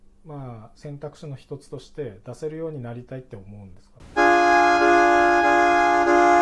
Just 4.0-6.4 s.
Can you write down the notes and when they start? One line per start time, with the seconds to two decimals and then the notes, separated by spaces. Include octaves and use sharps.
4.17 D4 F4 G#4 G#5
4.80 D4 F4 G#4
5.43 D4 F4 G#4
6.06 D4 F4 G#4